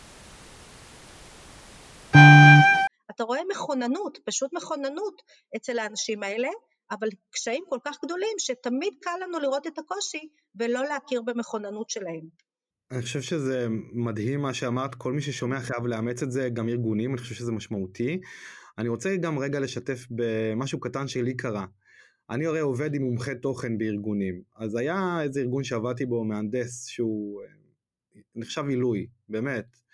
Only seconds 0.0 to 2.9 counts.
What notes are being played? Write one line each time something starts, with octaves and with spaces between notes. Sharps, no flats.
D3 G5